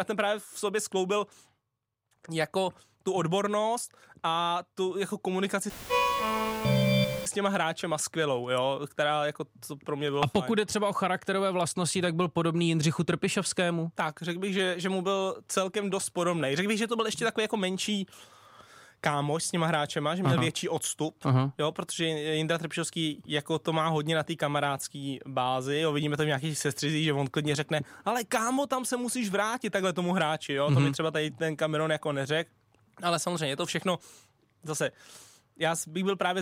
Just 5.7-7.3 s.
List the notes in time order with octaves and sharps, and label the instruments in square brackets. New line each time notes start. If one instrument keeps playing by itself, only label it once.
[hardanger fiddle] B4 C#5
A3
[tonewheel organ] C3 G3 D5 [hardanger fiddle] C5